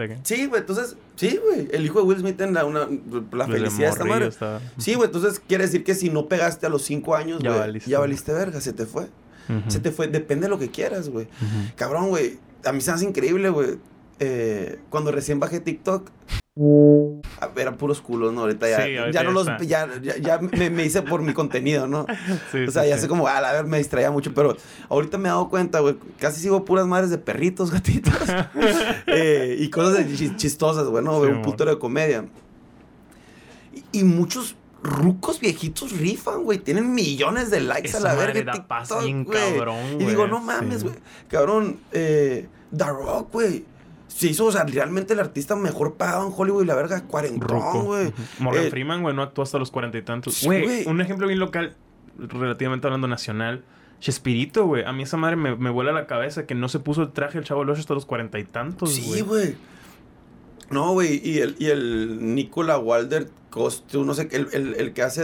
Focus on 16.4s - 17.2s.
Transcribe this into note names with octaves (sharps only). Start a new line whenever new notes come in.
D3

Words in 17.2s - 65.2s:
eran puros culos, ¿no? Ahorita ya, Sí, ahorita ya no los. Ya, ya, ya me, me hice por mi contenido, ¿no? Sí, o sea, sí, ya sé como, a ver, me distraía mucho, pero ahorita me he dado cuenta, güey. Casi sigo puras madres de perritos, gatitos. Eh, y cosas chistosas, güey, ¿no? Un putero de comedia. Y, y muchos rucos viejitos rifan, güey. Tienen millones de likes Esa a la madre verga. da paz TikTok, güey. cabrón, Y güey. digo, no mames, güey. Cabrón, eh, The Rock, güey. Se hizo, o sea, realmente el artista mejor pagado en Hollywood y la verga, cuarentón, güey. Morgan Eh, Freeman, güey, no actuó hasta los cuarenta y tantos. Güey, güey. un ejemplo bien local, relativamente hablando nacional. Chespirito, güey. A mí esa madre me, me vuela la cabeza que no se puso el traje el chavo del Ocho hasta los cuarenta y tantos, Sí, güey. güey. No, güey. Y el, y el Nicola Walder Costu, no sé, qué, el, el, el que hace